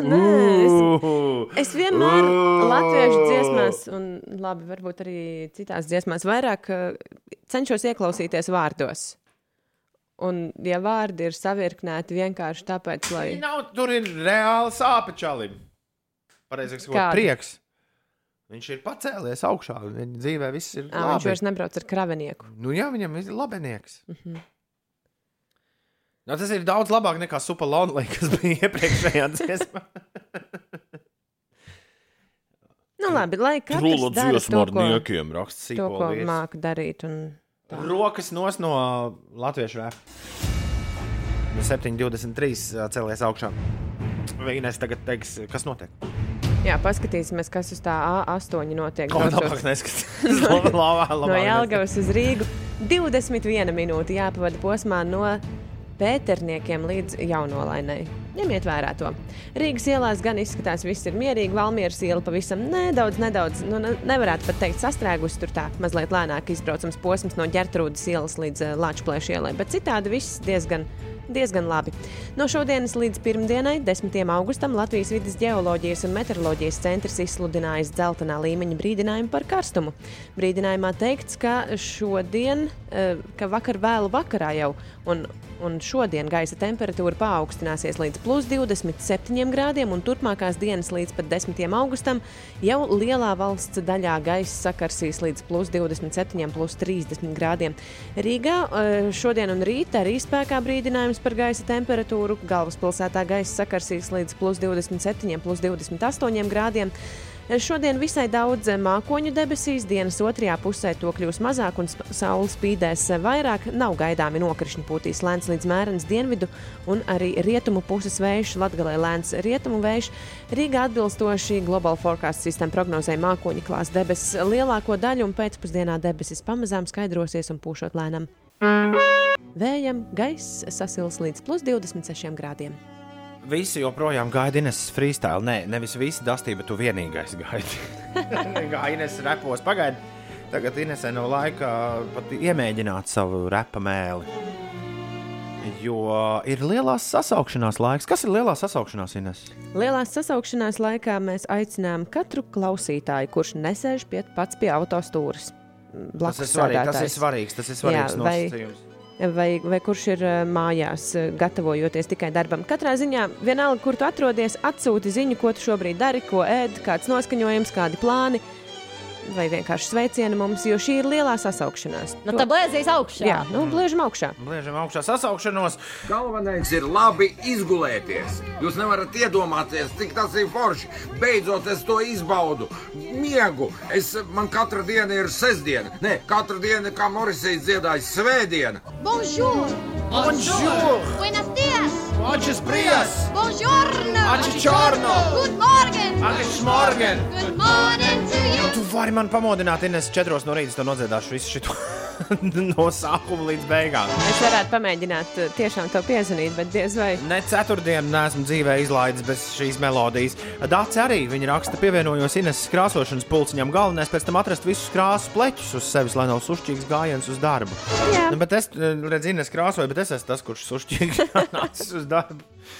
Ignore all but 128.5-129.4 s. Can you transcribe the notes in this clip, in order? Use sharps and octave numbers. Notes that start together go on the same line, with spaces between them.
G#3
C#5